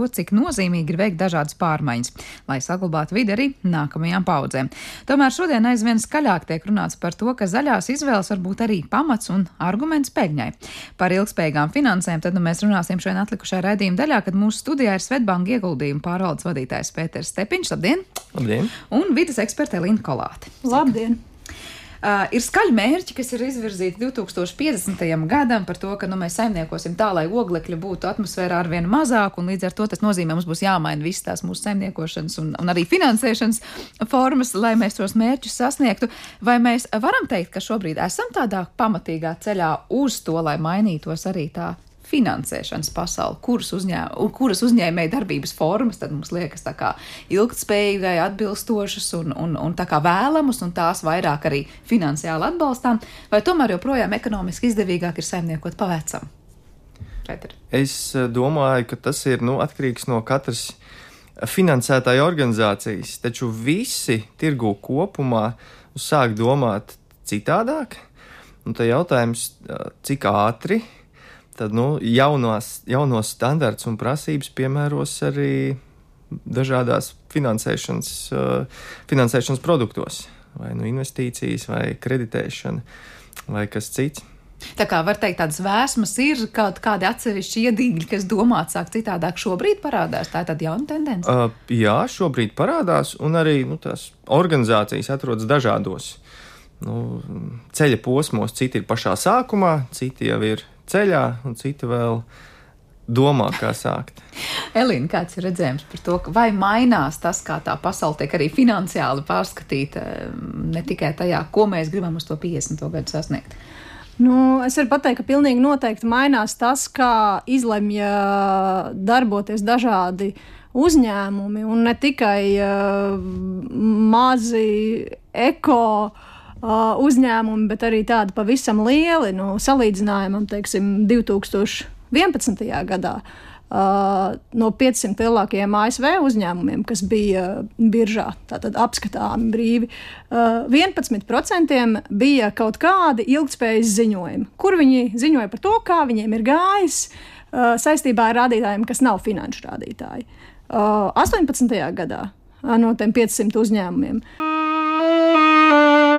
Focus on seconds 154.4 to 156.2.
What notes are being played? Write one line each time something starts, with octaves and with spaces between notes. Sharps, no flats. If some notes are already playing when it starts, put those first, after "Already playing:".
Already playing: D#4
E4
D#4
D4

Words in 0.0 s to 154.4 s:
cik nozīmīgi ir veikt dažādas pārmaiņas, lai saglabātu vidi arī nākamajām paudzēm. Tomēr šodien aizvien skaļāk tiek runāts par to, ka zaļās izvēles var būt arī pamats un arguments peļņai. Par ilgspējīgām finansēm tad nu, mēs runāsim šodien atlikušajā raidījuma daļā, kad mūsu studijā ir Svetbanka ieguldījuma pārvaldes vadītājs Pēters Stepiņš. Labdien! Labdien! Un vidas eksperte Elīna Kolāte. Labdien! Labdien! Uh, ir skaļi mērķi, kas ir izvirzīti 2050. gadam par to, ka nu, mēs saimniekosim tā, lai oglekļa būtu atmosfērā ar vien mazāk, un līdz ar to tas nozīmē, mums būs jāmaina visas tās mūsu saimniekošanas un, un arī finansēšanas formas, lai mēs tos mērķus sasniegtu. Vai mēs varam teikt, ka šobrīd esam tādā pamatīgā ceļā uz to, lai mainītos arī tā finansēšanas pasauli, kuras, uzņē, kuras uzņēmēja darbības formas tad mums liekas tā kā ilgtspējīgai, atbilstošas un, un, un tā kā vēlamas, un tās vairāk arī finansiāli atbalstām, vai tomēr joprojām ekonomiski izdevīgāk ir saimniekot pa vecam? Peter. Es eh, domāju, ka tas ir nu, atkarīgs no katras finansētāja organizācijas, taču visi tirgu kopumā sāk domāt citādāk. Un tad jautājums, eh, cik ātri tad nu, jaunās, jaunos standarts un prasības piemēros arī dažādās finansēšanas, uh, finansēšanas produktos, vai nu investīcijas, vai kreditēšana, vai kas cits. Tā kā var teikt, tādas vēsmas ir kaut kādi atsevišķi iedīgļi, kas domāts sāk citādāk šobrīd parādās. Tā ir jauna tendence. Uh, jā, šobrīd parādās, un arī nu, tās organizācijas atrodas dažādos nu, ceļa posmos. Citi ir pašā sākumā, citi jau ir ceļā, un citi vēl domā, kā sākt. Elīna, kāds ir redzējums par to, vai mainās tas, kā tā pasaule tiek arī finansiāli pārskatīta, ne tikai tajā, ko mēs gribam uz to 50. gadu sasniegt? Nu, es varu pateikt, ka pilnīgi noteikti mainās tas, kā izlemj darboties dažādi uzņēmumi, un ne tikai uh, mazi eko uh, uzņēmumi, bet arī tādi pavisam lieli. Nu, salīdzinājumam, teiksim, 2011. gadā. Uh, no 500 lielākajiem ASV uzņēmumiem, kas bija biržā, tātad apskatāmi brīvi, uh, 11% bija kaut kādi ilgspējas ziņojumi, kur viņi ziņoja par to, kā viņiem ir gājis uh, saistībā ar rādītājiem, kas nav finanšu rādītāji. 18. gadā no tiem 500 uzņēmumiem